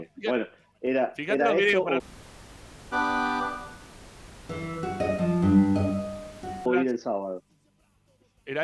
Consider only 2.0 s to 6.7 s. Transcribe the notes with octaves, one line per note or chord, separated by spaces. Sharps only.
B3 D4 G4 B4 D6 F#6
E3
F#4
D#5
F3
G2
D#5
F#4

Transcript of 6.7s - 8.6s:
o ir el sábado. ¿Era